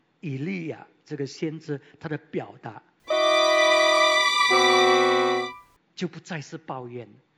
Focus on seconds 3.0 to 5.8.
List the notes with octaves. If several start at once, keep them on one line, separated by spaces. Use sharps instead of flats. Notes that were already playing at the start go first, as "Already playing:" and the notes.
E4 F#4 D#5 B5 D6 B6
B2 C4 F#4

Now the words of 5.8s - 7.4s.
就不再是抱怨，